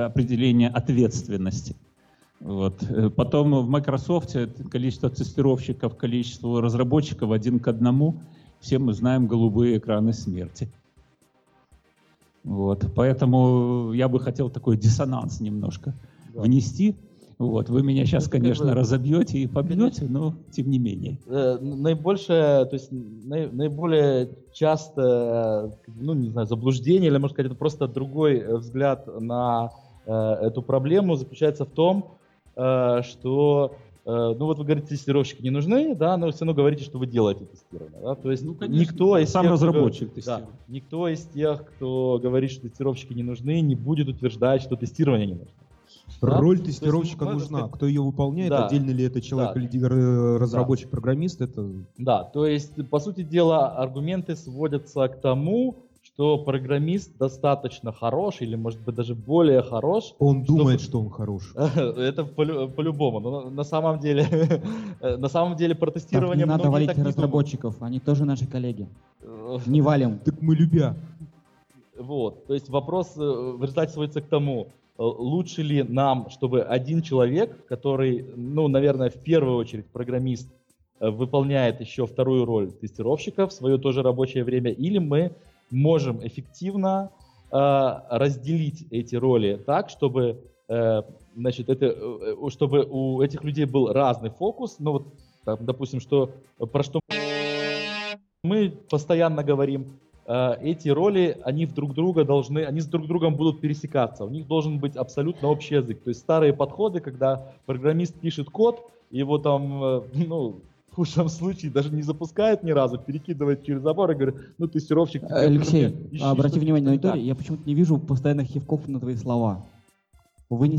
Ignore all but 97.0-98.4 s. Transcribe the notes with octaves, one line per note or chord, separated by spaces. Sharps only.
D3 G#3